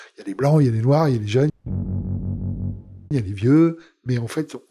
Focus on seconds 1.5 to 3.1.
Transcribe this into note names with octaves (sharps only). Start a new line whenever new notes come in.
G1 F#2